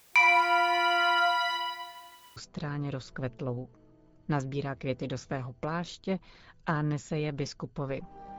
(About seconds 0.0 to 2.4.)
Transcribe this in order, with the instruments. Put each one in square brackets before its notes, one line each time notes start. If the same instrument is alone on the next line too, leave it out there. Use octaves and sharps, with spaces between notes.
[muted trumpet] F4 [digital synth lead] B5 [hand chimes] D7